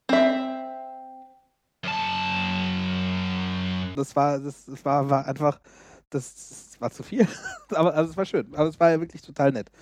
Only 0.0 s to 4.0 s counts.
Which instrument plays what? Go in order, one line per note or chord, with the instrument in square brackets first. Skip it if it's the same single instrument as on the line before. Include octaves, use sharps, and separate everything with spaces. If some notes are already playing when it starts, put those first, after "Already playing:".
[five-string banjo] C4 E5
[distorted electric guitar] F#2 A5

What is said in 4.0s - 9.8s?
Das war, das, das war, war einfach, das war zu viel. aber also es war schön. Aber es war ja wirklich total nett.